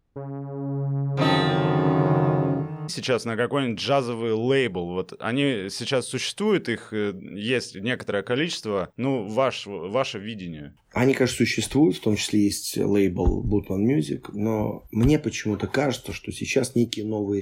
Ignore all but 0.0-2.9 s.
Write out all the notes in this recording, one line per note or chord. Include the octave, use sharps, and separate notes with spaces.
C#3
F#2 D3 D#3 F3 C4 D#4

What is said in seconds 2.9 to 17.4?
сейчас на какой-нибудь джазовый лейбл? Вот они сейчас существуют, их э, есть некоторое количество. Ну, ваш, ваше видение. Они, конечно, существуют, в том числе есть лейбл Bootman Music, но мне почему-то кажется, что сейчас некие новые